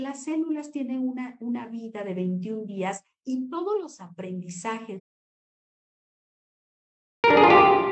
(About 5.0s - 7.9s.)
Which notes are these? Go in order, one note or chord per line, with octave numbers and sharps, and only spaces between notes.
A#4
D4
G#4
F4
G4